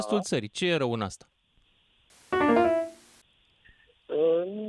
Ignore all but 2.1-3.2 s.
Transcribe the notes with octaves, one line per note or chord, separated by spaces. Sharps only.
F#4
D4
A#3
F4
E4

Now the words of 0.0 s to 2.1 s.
restul țării. Ce e rău în asta?